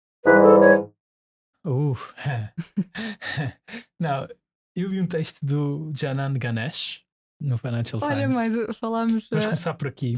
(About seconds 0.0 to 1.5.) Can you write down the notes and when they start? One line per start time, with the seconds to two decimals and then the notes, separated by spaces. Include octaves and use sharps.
0.25 G#2 E3 G3 B4
0.43 A4
0.61 C#5